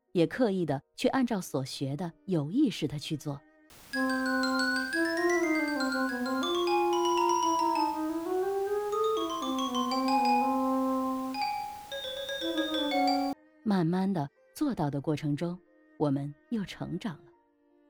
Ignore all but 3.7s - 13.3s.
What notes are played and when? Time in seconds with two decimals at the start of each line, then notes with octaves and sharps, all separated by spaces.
3.93 C4 G#6
4.10 G6
4.26 F#6
4.43 F6
4.59 F#6
4.76 G6
4.93 E4 G#6
5.05 A6
5.17 F4 A#6
5.30 B6
5.37 E4
5.43 D#4 C7
5.55 G6
5.59 D4
5.68 G6
5.76 C4 F6
5.92 C4 F#6
6.09 B3 G#6
6.20 B3
6.26 C4 F6
6.42 F4 D6
6.55 C#6
6.67 G#5
6.93 B5
7.05 B5
7.17 A#5
7.29 B5
7.42 E4 B5
7.59 E4 A#5
7.75 D#4 A5
7.92 D#4
8.09 E4
8.26 F#4
8.43 G4
8.67 G#4
8.92 A4 D#6
9.04 D#6
9.17 E4 C#6
9.30 C6
9.42 C4 D6
9.59 C#6
9.67 B3
9.75 C6
9.85 B3
9.91 C4 G5
10.08 G#5
10.17 B3
10.25 G#5
10.41 C4
11.34 G#5
11.42 G5
11.92 C#5
12.04 C5
12.17 C#5
12.29 C#5
12.41 E4 C5
12.53 D#4
12.58 C#5
12.66 D#4
12.74 D4 C5
12.91 C#4 F#5
13.08 G5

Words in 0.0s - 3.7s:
也刻意的去按照所学的有意识的去做，